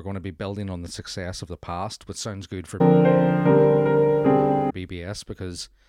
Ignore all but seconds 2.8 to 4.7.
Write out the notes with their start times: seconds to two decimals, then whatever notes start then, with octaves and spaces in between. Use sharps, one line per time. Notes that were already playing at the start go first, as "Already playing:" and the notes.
Already playing: D3 F3 C4 A#4
3.05 C5
3.45 D3 G3 C4 A#4
3.86 A#4
4.24 D3 G3 C4 G#4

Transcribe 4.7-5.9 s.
BBS because